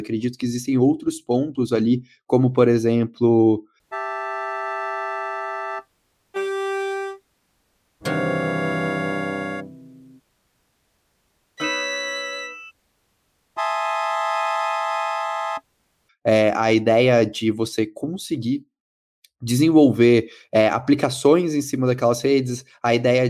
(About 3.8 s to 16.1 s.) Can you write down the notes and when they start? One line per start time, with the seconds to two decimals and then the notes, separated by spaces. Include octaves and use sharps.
3.92 G4 E5 A5
6.35 G4
8.05 G2 C3 D#3 E3 F#4 C#5 F5
11.60 B3 D#4 B4 C#5 E6 B6 E7
13.57 E5 G#5 A5 C6 D#6